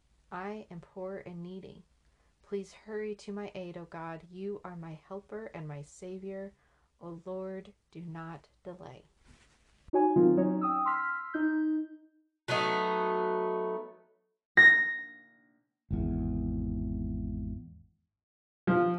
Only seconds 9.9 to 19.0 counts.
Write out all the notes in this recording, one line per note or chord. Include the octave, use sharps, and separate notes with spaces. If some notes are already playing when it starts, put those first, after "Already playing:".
D#4 F#4 C#5 G#5
D#3 F#3 C4 D#4 F4
F#3 C#4 D#4 C#5
G5 D#6 E6
C6 E6 F6 B6
D#4 G6
F#3 A3 B3 D#4
A#6
G#1 E2
F3